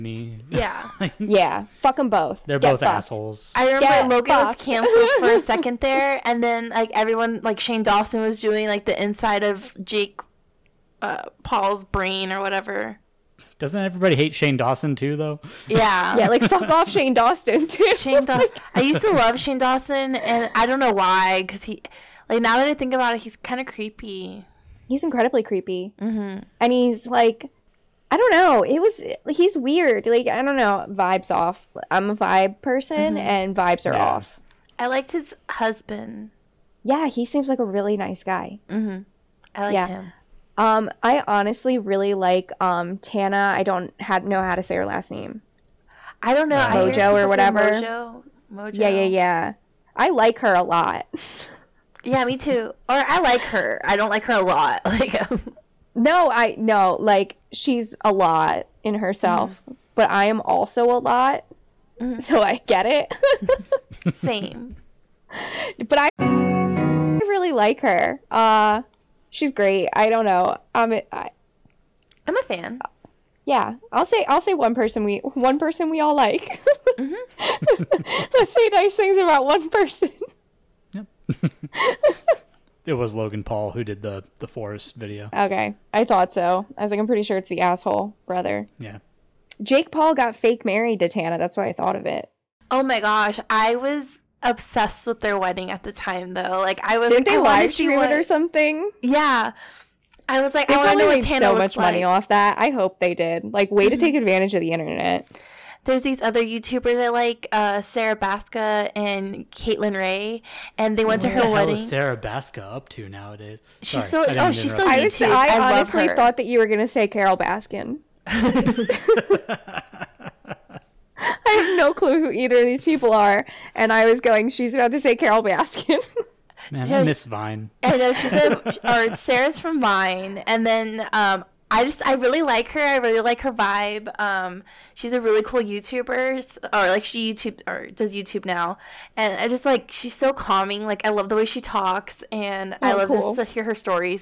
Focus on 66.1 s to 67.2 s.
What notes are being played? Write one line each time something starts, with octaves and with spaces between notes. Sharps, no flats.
F#2 C#3 B3 F#4
D#2 D#3 B3 D#4